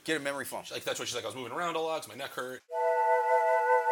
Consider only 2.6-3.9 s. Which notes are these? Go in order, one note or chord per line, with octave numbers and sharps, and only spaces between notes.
B4 E5 A5